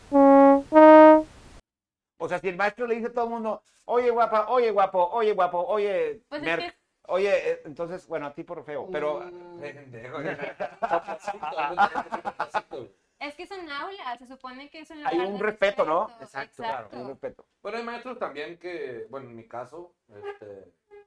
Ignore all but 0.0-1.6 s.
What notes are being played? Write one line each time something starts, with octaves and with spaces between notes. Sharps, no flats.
C#4
D#4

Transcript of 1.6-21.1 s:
O sea, si el maestro le dice a todo el mundo, oye guapa, oye guapo, oye guapo, oye, Pues es merc", que- oye, eh, entonces, bueno, a ti por feo, pero Mm. Es que son aulas, se supone que es un Hay lugar un de respeto, ¿no? Exacto, Exacto. con respeto. Bueno, hay maestros también que, bueno, en mi caso, este,